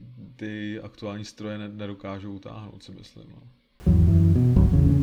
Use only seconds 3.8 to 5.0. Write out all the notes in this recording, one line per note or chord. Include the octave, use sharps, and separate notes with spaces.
G#1 E2 F#3
F#2 E3
B2
G1 C2 F#3
A1 E2 C#3
C#3 A3 C#4